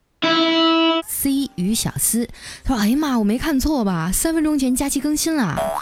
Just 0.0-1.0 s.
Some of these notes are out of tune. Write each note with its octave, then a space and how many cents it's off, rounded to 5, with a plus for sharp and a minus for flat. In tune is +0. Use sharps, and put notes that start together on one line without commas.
E4 -10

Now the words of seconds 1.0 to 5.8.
C 与小思，他说：“哎呀妈，我没看错吧？三分钟前佳期更新了，